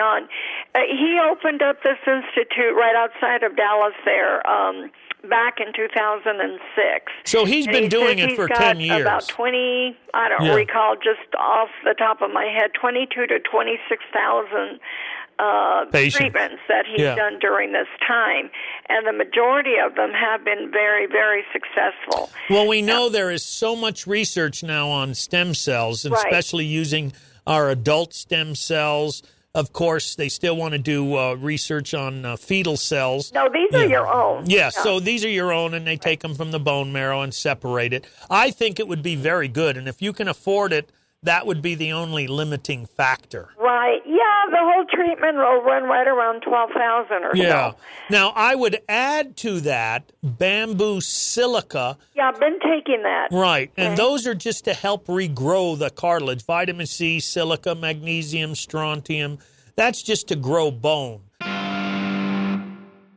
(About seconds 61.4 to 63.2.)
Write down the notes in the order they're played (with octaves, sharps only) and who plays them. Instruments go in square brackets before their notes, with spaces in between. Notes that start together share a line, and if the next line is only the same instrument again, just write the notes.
[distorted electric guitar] G2 F4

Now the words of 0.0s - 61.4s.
on. Uh, he opened up this institute right outside of Dallas there um, back in 2006. So he's been doing it for got 10 years. About 20, I don't Yeah. recall just off the top of my head, 22 to 26,000 uh, Patients. treatments that he's Yeah. done during this time. And the majority of them have been very, very successful. Well, we know there is so much research now on stem cells, Right. especially using our adult stem cells. Of course, they still want to do uh, research on uh, fetal cells. No, these are your own. Yeah, so these are your own, and they take them from the bone marrow and separate it. I think it would be very good, and if you can afford it, that would be the only limiting factor. Right. Yeah, the whole treatment will run right around 12,000 or Yeah. so. Now, I would add to that bamboo silica. Yeah, I've been taking that. Right. And those are just to help regrow the cartilage. Vitamin C, silica, magnesium, strontium. That's just to grow bone.